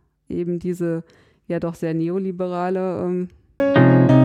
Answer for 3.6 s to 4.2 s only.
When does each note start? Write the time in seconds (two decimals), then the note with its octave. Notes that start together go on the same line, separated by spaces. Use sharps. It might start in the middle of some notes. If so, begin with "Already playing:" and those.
Already playing: C#4 C#5
3.76 C3 F3 G#3 D#4
4.09 C3 D#4